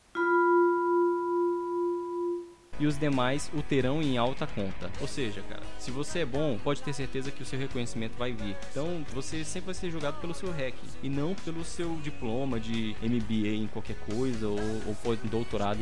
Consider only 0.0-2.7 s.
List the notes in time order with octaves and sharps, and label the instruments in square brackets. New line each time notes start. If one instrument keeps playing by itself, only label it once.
[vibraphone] F4 B5